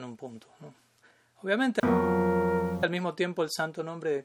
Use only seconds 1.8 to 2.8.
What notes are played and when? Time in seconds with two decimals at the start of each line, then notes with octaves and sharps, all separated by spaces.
1.83 F2 F#3 A#3 B3 A#4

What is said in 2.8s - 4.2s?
al mismo tiempo el santo nombre,